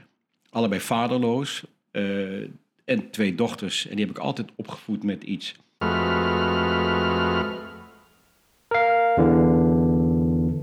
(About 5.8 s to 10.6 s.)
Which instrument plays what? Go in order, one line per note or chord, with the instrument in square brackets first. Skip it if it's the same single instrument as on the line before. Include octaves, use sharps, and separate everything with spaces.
[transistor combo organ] F2 G#3 A3 F#4 B4 F6
[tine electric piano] A#4 F5
E2 D3 E3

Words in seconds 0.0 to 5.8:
allebei vaderloos. Uh, en twee dochters. En die heb ik altijd opgevoed met iets.